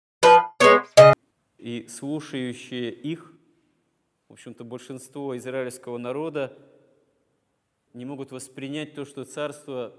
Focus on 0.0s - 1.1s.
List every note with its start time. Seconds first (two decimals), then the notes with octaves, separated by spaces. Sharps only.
0.23 F3 B4
0.60 G#3 B3 C#5
0.97 C#3 D#5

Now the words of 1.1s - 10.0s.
и слушающие их, в общем-то, большинство израильского народа не могут воспринять то, что Царство